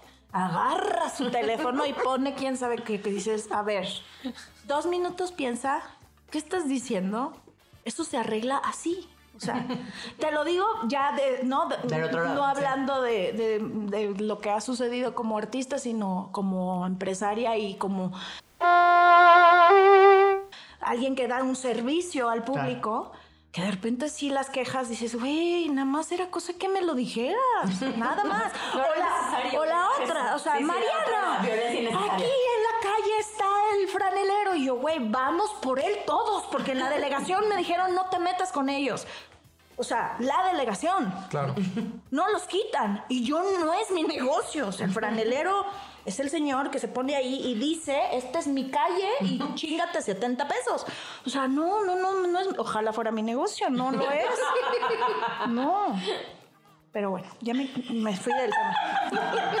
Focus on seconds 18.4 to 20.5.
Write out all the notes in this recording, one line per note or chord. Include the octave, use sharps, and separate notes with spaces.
F4
G4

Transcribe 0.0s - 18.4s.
agarra su teléfono y pone quién sabe qué, que dices, a ver, dos minutos piensa, ¿qué estás diciendo? Esto se arregla así. O sea, te lo digo ya de, no, de- Del otro lado, no sí. hablando de, de- de lo que ha sucedido como artista, sino como empresaria y como